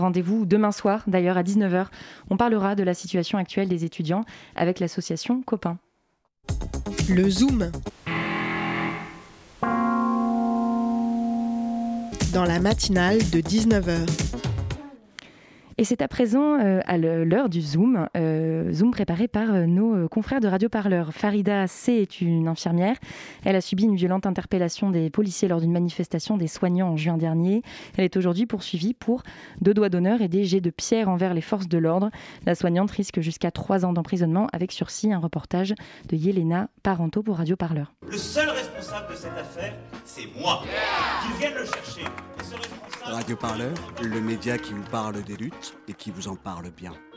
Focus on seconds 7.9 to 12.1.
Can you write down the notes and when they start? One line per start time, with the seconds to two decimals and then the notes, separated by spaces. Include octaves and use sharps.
8.07 E3 G#3
9.63 A#3 C4 F4 F#4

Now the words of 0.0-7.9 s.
Rendez-vous demain soir, d'ailleurs à 19h. On parlera de la situation actuelle des étudiants avec l'association Copain. Le Zoom